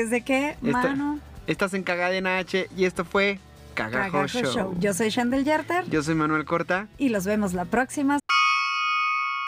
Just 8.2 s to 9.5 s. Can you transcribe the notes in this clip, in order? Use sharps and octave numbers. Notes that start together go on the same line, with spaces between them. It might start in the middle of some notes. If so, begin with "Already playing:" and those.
C#6 D#6 F6 C#7 D#7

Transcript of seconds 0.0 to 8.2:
es de que, Manu. Estás en Cagadena H y esto fue Cagajo, Show. Yo soy Shandel Yerter. Yo soy Manuel Corta. Y los vemos la próxima